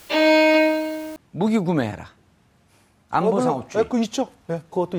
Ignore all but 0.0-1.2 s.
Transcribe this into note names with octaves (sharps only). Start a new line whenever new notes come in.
D#4